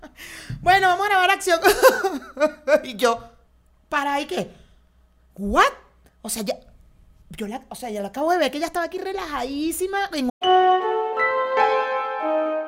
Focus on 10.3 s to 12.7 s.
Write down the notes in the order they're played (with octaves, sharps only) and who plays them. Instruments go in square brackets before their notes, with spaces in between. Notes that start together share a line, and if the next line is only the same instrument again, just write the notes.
[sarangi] F#4 [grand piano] F#7
[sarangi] A4
[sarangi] C5 [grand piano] E6 B6
[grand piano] A4 G5 G#5
[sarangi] D#4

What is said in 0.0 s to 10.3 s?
Bueno, vamos a grabar acción. y yo, ¿para ahí qué? ¿What? O sea, ya. Yo la, o sea, ya la acabo de ver que ella estaba aquí relajadísima, en